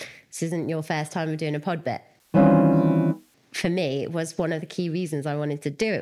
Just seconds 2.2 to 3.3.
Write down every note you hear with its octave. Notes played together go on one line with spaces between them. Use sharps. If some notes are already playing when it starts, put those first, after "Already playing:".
D#3 E3 G3 C4 C#4 F4